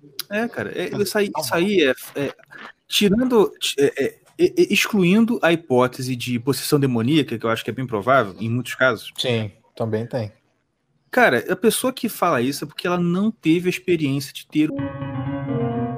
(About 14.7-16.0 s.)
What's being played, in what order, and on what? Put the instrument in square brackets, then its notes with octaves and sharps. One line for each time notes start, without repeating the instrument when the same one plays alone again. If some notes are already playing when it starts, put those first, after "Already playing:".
Already playing: [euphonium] C#4
[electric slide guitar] C#3
C#3
C3
C#3
[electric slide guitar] C3 [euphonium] A#3
[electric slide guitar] C3
B2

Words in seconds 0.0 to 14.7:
É, cara, é, isso aí, isso aí é, é- tirando, é, é, excluindo a hipótese de possessão demoníaca, que eu acho que é bem provável em muitos casos. Sim, também tem. Cara, a pessoa que fala isso é porque ela não teve a experiência de ter